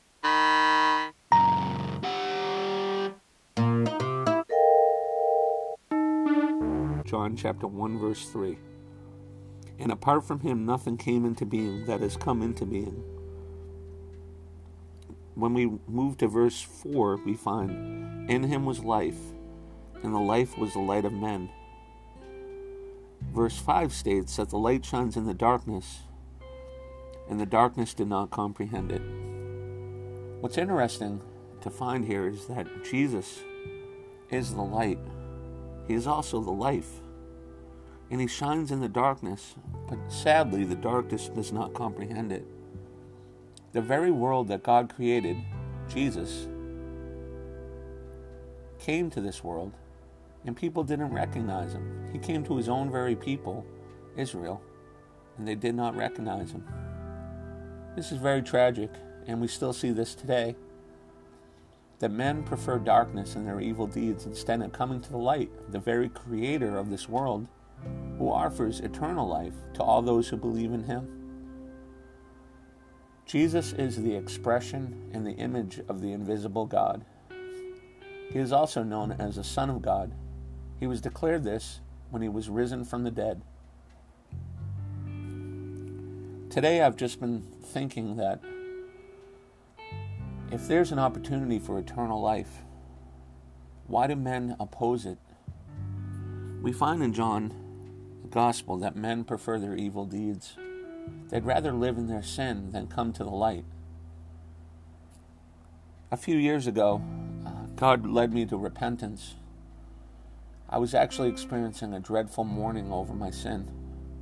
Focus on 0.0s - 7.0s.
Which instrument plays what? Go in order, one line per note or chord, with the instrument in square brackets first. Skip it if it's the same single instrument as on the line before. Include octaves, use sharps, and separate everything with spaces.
[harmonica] D#3 B5
[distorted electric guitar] C#2 F#2 [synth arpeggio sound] A#5
[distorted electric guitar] G3 F#5
[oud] A#2
D#4
C3
E4
[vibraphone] A4 A#4 D#5 F5 G5
[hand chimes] D#4
[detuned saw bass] D4
D2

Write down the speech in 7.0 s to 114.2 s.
John chapter 1 verse 3. And apart from him nothing came into being that has come into being. When we move to verse 4, we find in him was life, and the life was the light of men. Verse 5 states that the light shines in the darkness, and the darkness did not comprehend it. What's interesting to find here is that Jesus is the light, He is also the life, and He shines in the darkness, but sadly, the darkness does not comprehend it. The very world that God created, Jesus, came to this world and people didn't recognize him. He came to his own very people, Israel, and they did not recognize him. This is very tragic, and we still see this today. That men prefer darkness and their evil deeds instead of coming to the light, the very creator of this world, who offers eternal life to all those who believe in him. Jesus is the expression and the image of the invisible God. He is also known as the Son of God he was declared this when he was risen from the dead. Today, I've just been thinking that if there's an opportunity for eternal life, why do men oppose it? We find in John, the Gospel, that men prefer their evil deeds. They'd rather live in their sin than come to the light. A few years ago, uh, God led me to repentance I was actually experiencing a dreadful mourning over my sin.